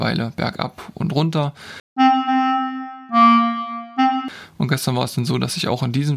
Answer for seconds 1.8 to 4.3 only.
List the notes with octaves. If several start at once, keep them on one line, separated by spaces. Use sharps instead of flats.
C4
C4
A#3
C4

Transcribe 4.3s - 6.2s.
Und gestern war es dann so, dass ich auch in diesen